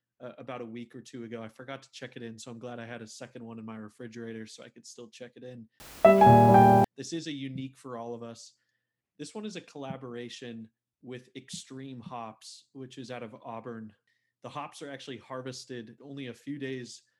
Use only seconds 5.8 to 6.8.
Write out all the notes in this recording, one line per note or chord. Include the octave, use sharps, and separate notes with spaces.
G3 E5
G#5
A#2
G3
G5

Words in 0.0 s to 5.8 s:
uh, about a week or two ago. I forgot to check it in, so I'm glad I had a second one in my refrigerator so I could still check it in.